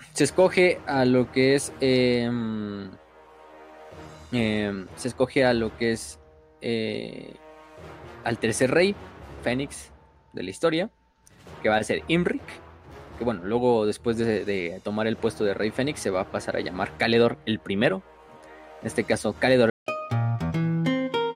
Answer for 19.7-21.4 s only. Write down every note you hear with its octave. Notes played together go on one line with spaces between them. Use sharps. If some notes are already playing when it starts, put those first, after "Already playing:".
D#5
A#2
E2
E3
C4
A#4